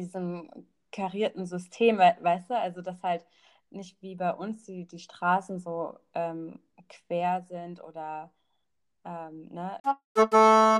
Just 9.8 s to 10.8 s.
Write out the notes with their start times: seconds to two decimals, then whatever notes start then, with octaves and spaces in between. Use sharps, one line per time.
9.86 C#4
10.17 A3 A4
10.33 A3 A4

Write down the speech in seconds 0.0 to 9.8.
diesem karierten System, weißt du? Also, dass halt nicht wie bei uns die, die Straßen so ähm, quer sind oder ähm, ne?